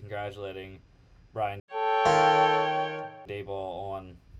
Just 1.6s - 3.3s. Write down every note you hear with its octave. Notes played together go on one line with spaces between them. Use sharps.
A4 C#5 G5
D#3 F4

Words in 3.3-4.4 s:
Daboll on